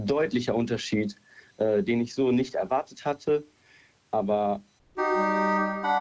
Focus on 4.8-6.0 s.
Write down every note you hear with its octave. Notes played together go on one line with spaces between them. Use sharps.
D#4 F#4 G4
G3
D4 F#5 B5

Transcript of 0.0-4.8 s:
deutlicher Unterschied, äh, den ich so nicht erwartet hatte. Aber